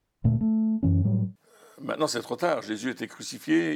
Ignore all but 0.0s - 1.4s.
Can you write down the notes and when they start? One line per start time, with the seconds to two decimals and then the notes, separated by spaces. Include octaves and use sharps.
0.24 D2 A#2 A3
0.41 A3
0.83 F#2 E3 C#4
1.04 A2 F#3 G3